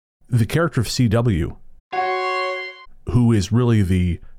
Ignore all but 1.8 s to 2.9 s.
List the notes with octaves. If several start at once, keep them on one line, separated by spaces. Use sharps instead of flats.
F#4 C#5 C6